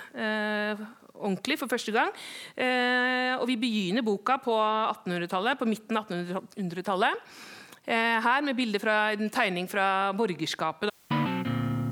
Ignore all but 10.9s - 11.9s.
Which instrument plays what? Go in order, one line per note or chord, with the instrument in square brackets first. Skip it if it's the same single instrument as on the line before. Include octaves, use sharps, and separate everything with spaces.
[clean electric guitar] D3 A#3 B3 D#4 D5 B5
B1 F#3 C4 A5
D2 A#2 C4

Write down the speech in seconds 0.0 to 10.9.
Uh, ordentlig for første gang. Eh, og vi begynner boka på 1800-tallet, på midten av 1800-tallet. Eh, her med bilder fra en tegning fra borgerskapet.